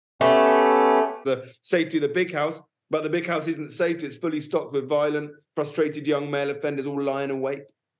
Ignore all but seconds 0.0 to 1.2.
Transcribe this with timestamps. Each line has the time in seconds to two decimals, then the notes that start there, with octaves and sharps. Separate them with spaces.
0.21 A3 B3 C#4 G4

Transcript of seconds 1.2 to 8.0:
the safety of the big house but the big house isn't safe. It's fully stocked with violent, frustrated young male offenders all lying awake.